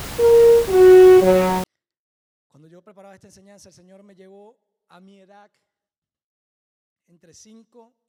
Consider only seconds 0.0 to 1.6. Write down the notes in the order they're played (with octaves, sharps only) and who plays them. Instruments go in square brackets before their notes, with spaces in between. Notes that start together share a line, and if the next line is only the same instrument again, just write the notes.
[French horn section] A#4
F#4
F#3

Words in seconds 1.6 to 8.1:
Cuando yo preparaba esta enseñanza, el Señor me llevó a mi edad, entre 5